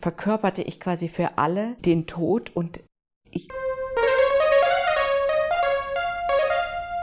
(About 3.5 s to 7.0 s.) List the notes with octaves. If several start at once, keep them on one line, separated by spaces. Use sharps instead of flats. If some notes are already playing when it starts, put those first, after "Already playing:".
Already playing: C5
A#4
C#5
C5
C#5
C#5
D#5
C#5
F5
F#5
F5
D#5
C#5
D#5
F5
C#5
F5
C#5
D#5
F5